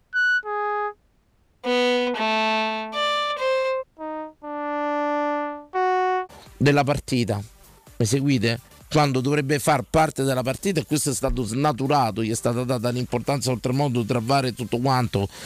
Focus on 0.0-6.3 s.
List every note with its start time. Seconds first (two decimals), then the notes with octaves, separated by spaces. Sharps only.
0.14 F#6
0.45 G#4
1.65 B3
2.16 A3
2.95 D5
3.38 C5
4.00 D#4
4.44 D4
5.75 F#4